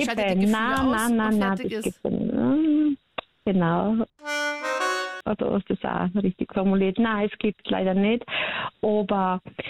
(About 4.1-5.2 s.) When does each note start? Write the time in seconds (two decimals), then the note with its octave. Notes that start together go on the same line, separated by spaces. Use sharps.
4.22 D4
4.61 C4 D#4
4.80 F#4 C#5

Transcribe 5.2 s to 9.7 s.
du hast das auch richtig formuliert. Nein, es gibt leider nicht. Aber